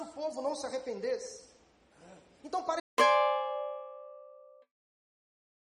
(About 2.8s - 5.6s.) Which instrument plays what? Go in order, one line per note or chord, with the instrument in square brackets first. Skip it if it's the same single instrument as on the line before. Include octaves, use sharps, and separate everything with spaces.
[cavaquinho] C5 D5 G#5